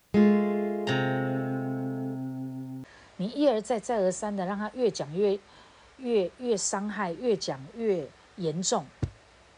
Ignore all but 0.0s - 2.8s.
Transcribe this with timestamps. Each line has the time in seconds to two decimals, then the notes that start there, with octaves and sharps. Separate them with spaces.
0.14 G#3 A3 F4
0.87 C3 A#5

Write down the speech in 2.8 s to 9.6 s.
你一而再再而三的让他越讲越越越伤害，越讲越严重，